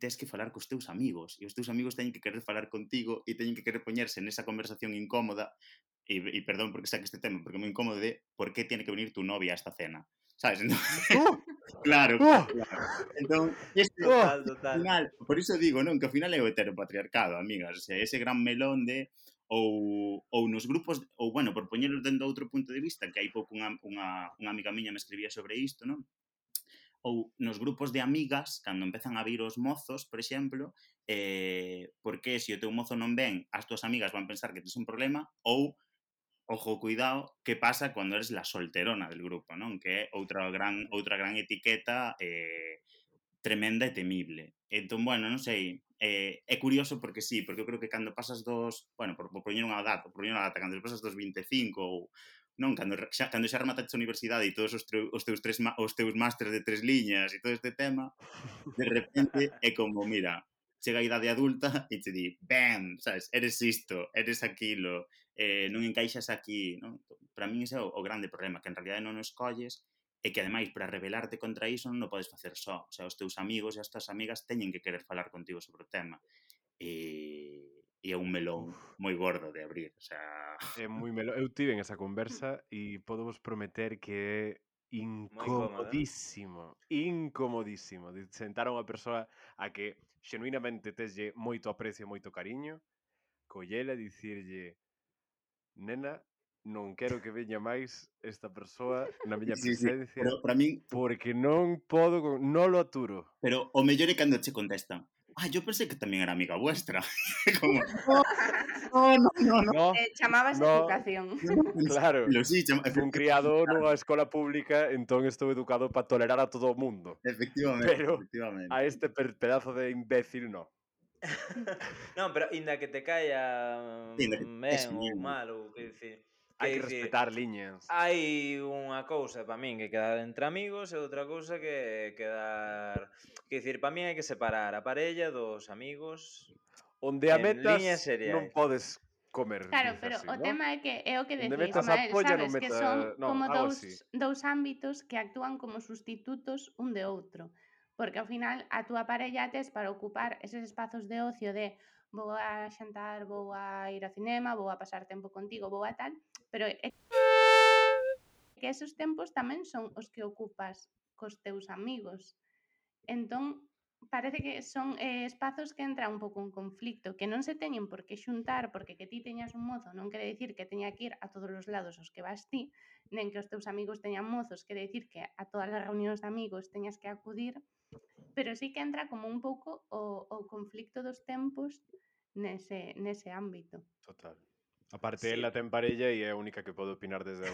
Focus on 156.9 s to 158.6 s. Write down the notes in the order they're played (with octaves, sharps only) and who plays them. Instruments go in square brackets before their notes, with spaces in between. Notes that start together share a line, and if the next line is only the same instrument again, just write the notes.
[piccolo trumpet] A4 [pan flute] C5